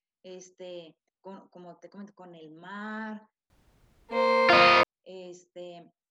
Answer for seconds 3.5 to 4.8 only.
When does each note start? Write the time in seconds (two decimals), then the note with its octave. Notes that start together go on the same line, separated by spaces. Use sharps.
4.11 A#3 C5
4.50 F4 D#5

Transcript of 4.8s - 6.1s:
este,